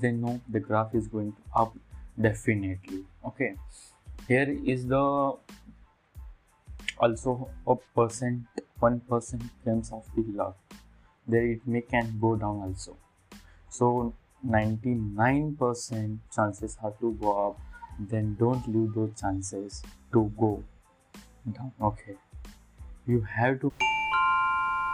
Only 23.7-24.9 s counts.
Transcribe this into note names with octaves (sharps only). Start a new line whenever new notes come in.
A5 D7 F7
C6 F6